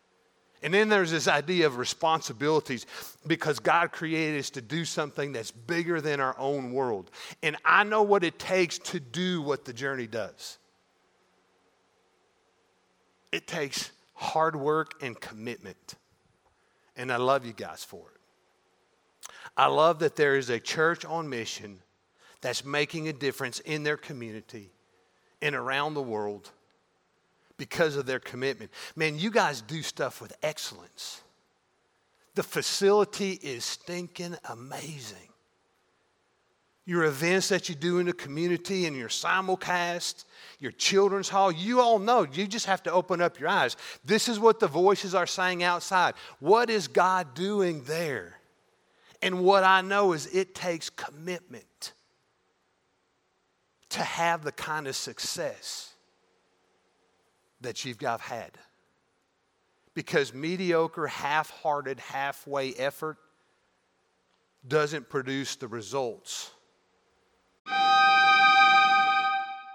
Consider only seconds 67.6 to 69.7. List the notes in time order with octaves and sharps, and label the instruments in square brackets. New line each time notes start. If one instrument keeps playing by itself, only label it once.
[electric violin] G5 D#6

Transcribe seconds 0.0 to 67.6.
And then there's this idea of responsibilities because God created us to do something that's bigger than our own world. And I know what it takes to do what the journey does. It takes hard work and commitment. And I love you guys for it. I love that there is a church on mission that's making a difference in their community and around the world because of their commitment. Man, you guys do stuff with excellence. The facility is stinking amazing. Your events that you do in the community and your simulcast, your children's hall, you all know. You just have to open up your eyes. This is what the voices are saying outside. What is God doing there? And what I know is it takes commitment to have the kind of success that you've got had. Because mediocre, half hearted, halfway effort doesn't produce the results